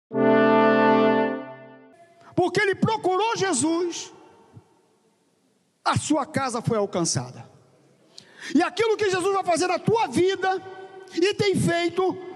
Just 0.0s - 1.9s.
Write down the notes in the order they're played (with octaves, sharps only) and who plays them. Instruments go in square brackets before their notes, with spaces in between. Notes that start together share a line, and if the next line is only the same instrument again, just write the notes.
[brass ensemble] C3 A3 D4